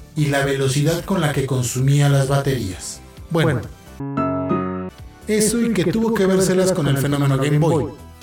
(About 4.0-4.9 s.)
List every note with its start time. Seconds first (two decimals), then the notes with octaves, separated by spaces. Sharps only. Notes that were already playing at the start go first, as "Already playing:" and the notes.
Already playing: C#3
4.17 F#2 E6
4.49 F#3 D#6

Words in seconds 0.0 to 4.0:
y la velocidad con la que consumía las baterías. Bueno,